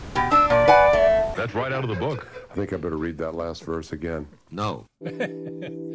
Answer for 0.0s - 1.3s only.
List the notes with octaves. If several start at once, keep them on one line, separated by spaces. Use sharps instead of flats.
B2 G4
D4 E6
A#2 D5
B4 F#5 G#5
A3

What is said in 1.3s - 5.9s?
That's right out of the book. I think I better read that last verse again. No. this